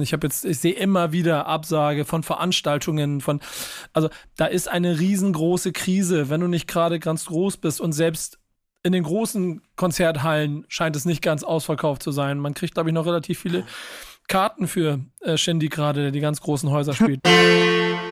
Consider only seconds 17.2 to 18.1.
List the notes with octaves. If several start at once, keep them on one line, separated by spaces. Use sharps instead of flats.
F3 A3 F4